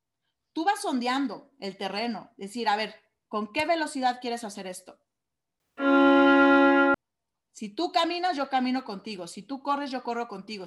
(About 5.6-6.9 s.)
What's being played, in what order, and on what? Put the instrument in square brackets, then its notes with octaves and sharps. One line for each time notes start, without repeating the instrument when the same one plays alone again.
[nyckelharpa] C#4 F4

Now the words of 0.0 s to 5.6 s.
Tú vas sondeando el terreno, decir, a ver, ¿con qué velocidad quieres hacer esto?